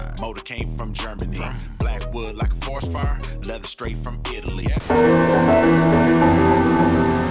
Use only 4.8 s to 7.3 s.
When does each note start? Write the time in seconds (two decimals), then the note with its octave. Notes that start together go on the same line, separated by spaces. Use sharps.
4.90 E2 A#4
5.04 E3
5.09 C5
5.19 E3
5.28 C5
5.33 E2
5.48 E2 E5
5.63 E3
5.77 E3
5.92 E2
6.06 E3
6.21 F2
6.35 C3
6.50 F2
6.65 E3
6.80 F2
6.94 C3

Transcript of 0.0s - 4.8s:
Motor came from Germany. Black wood like a forest fire. Leather straight from Italy.